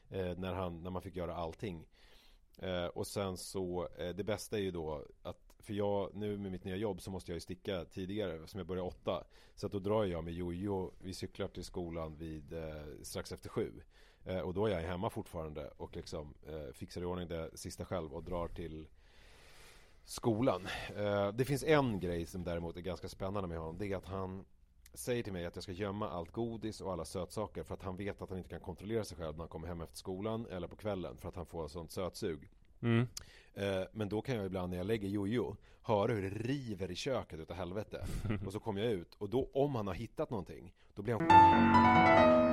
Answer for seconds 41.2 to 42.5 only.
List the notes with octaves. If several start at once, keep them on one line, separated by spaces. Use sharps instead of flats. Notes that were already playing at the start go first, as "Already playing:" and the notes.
Already playing: E3
F#2 A5
F#1
F#1 B5
F#5
E3 F#5
E5
E2 D#5